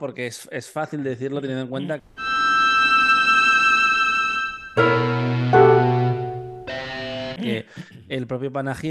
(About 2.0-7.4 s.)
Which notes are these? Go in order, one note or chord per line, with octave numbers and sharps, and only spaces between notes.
E6 G6
B2 E4 A#4 C#5
F#4 G4 A4 F#5
C5 E5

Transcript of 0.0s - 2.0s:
porque es, es fácil decirlo teniendo en cuenta